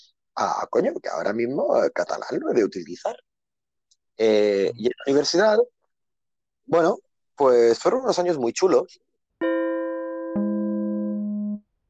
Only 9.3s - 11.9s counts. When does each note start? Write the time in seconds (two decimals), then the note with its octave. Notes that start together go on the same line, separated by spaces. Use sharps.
9.41 E4 C5
10.36 G#3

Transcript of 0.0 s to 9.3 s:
a coño, que ahora mismo el catalán lo he de utilizar. Eh, y en la universidad, bueno, pues fueron unos años muy chulos,